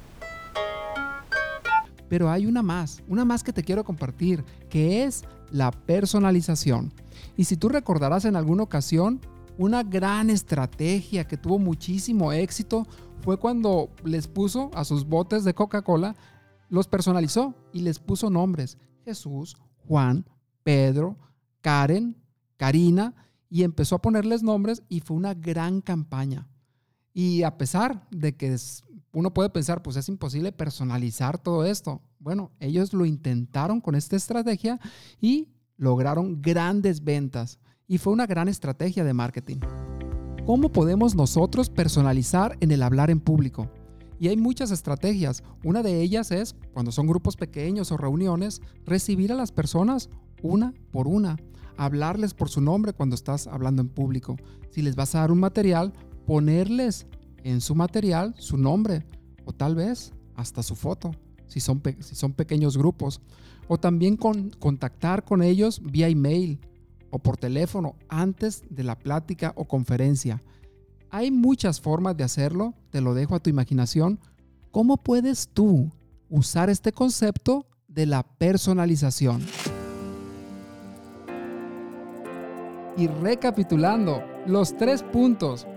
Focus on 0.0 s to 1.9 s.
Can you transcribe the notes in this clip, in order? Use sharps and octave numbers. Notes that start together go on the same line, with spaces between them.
E5
G#4 A#4 C#5 D#5
C#4
C#5 D#5 G6
A#4 A5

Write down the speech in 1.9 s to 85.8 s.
Pero hay una más, una más que te quiero compartir, que es la personalización. Y si tú recordarás en alguna ocasión, una gran estrategia que tuvo muchísimo éxito fue cuando les puso a sus botes de Coca-Cola, los personalizó y les puso nombres. Jesús, Juan, Pedro, Karen, Karina, y empezó a ponerles nombres y fue una gran campaña. Y a pesar de que uno puede pensar, pues es imposible personalizar todo esto. Bueno, ellos lo intentaron con esta estrategia y lograron grandes ventas. Y fue una gran estrategia de marketing. ¿Cómo podemos nosotros personalizar en el hablar en público? Y hay muchas estrategias. Una de ellas es, cuando son grupos pequeños o reuniones, recibir a las personas una por una. Hablarles por su nombre cuando estás hablando en público. Si les vas a dar un material, ponerles en su material su nombre o tal vez hasta su foto, si son, pequeños grupos. O también con, contactar con ellos vía email o por teléfono antes de la plática o conferencia. Hay muchas formas de hacerlo, te lo dejo a tu imaginación. ¿Cómo puedes tú usar este concepto de la personalización? Y recapitulando, los tres puntos.